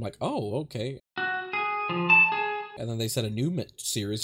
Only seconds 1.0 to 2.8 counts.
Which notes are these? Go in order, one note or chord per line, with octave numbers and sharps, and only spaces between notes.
F#4
G#4
F3
A5
G#4